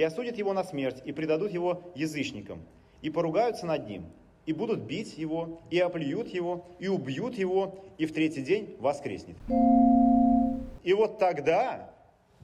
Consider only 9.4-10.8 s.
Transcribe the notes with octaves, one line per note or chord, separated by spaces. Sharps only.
A#3 C4 C5 F5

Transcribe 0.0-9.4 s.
осудят его на смерть, и предадут его язычникам, и поругаются над ним, и будут бить его, и оплюют его, и убьют его, и в третий день воскреснет.